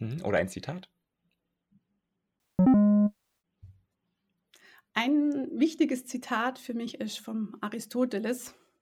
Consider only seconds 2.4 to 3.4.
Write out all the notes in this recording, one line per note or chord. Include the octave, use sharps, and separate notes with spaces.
F#3
C4
G#3